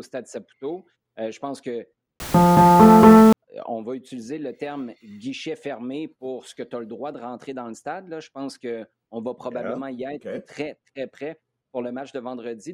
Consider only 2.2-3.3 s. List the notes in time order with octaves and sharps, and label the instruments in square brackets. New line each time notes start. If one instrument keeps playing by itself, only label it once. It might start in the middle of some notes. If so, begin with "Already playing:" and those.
[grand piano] F3
F3
A3
A3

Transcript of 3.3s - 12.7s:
on va utiliser le terme guichet fermé pour ce que tu as le droit de rentrer dans le stade. Là. Je pense qu'on va probablement y être très, très près pour le match de vendredi.